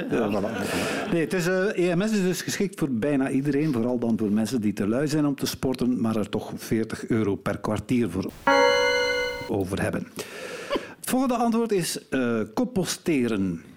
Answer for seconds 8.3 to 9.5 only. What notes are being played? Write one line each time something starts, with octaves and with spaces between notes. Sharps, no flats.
C#4 B4 A#5 F#6 C7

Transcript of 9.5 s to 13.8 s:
over hebben. Het volgende antwoord is eh, composteren.